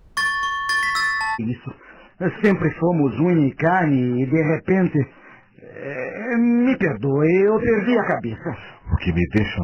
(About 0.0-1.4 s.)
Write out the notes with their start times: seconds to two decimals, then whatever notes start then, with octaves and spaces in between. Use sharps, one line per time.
0.17 C#6 A6
0.43 C#6
0.69 C#6 A6
0.83 B6
0.95 E6 A6
1.21 A5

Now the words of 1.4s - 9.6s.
isso. Sempre fomos unha e carne e de repente. eh, me perdoe, eu perdi a cabeça. O que me deixa